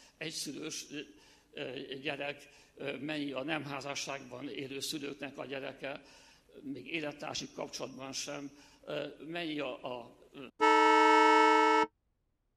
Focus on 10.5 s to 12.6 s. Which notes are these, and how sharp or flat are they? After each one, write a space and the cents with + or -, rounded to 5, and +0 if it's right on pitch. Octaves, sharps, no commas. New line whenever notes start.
D#4 -5 A4 +0 A#5 +45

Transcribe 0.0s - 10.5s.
egyszülős gyerek, mennyi a nem házasságban élő szülőknek a gyereke, még élettársi kapcsolatban sem, mennyi a, a